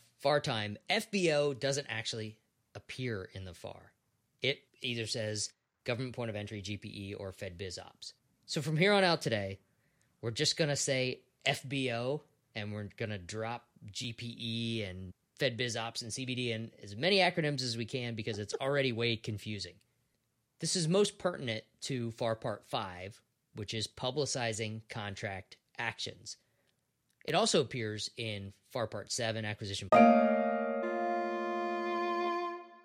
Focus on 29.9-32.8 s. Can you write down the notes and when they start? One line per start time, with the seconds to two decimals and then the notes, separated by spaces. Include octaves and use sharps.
29.92 A3 A#3 C#4 D#5 F5 D7
30.83 F4